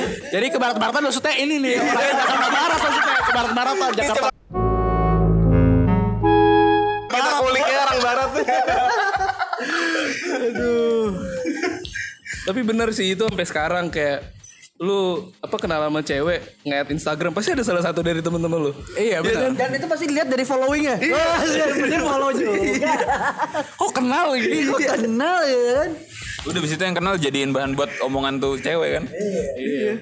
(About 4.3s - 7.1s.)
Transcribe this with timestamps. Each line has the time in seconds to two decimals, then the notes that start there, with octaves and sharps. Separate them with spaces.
4.54 A1 F#2 F#4
5.45 F2 C4
5.87 F#3 G#3
6.23 E4 G#4 G#5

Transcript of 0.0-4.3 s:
Jadi ke barat-baratan maksudnya ini nih orang Jakarta Barat maksudnya ke barat-baratan Ini Jakarta coba